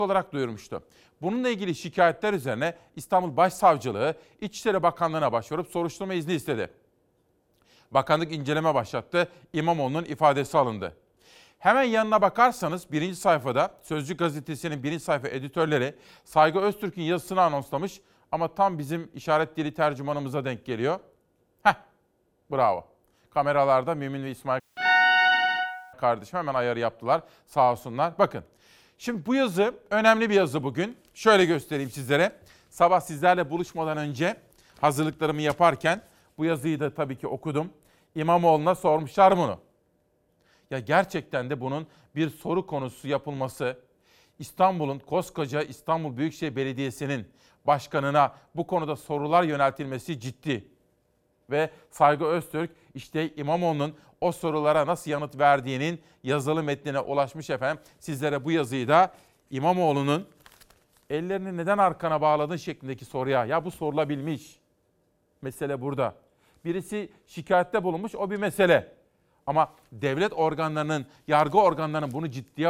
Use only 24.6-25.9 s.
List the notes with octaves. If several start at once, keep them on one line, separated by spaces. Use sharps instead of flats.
F#5 A#5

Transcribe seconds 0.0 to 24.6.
olarak duyurmuştu. Bununla ilgili şikayetler üzerine İstanbul Başsavcılığı İçişleri Bakanlığı'na başvurup soruşturma izni istedi. Bakanlık inceleme başlattı. İmamoğlu'nun ifadesi alındı. Hemen yanına bakarsanız birinci sayfada Sözcü gazetesinin birinci sayfa editörleri Saygı Öztürk'ün yazısını anonslamış ama tam bizim işaret dili tercümanımıza denk geliyor. Heh, bravo. Kameralarda Mümin ve İsmail